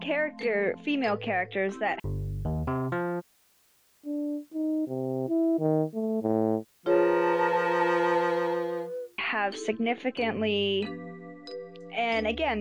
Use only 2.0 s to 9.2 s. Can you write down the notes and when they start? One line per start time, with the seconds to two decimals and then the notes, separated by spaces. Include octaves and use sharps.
2.04 G1
2.45 D#2
2.67 C3
2.92 F3
4.06 D4
4.54 D#4
4.88 C3
5.29 E4
5.59 D#3
5.94 A3
6.23 A2
6.86 F3 F4 G#4 A#4 B4 C#5 A5